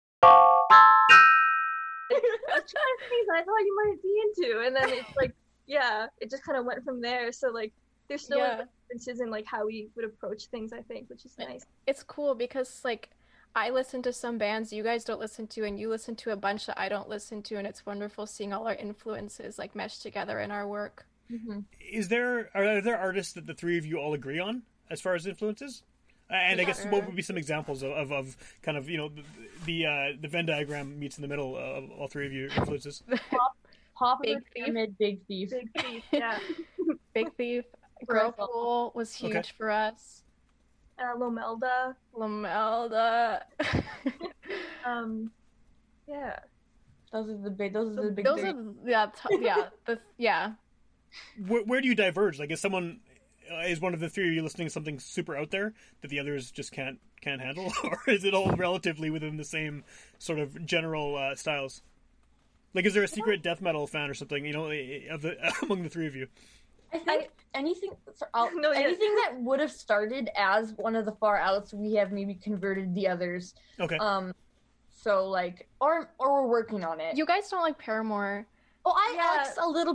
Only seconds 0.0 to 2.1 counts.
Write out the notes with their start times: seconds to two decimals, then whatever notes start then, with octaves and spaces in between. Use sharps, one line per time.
0.23 C5 F5 F#5 A5 C#6 D6
0.70 A5 C6 E6 G#6 A6
1.09 E6 F#6 G6 A#6 D#7 F7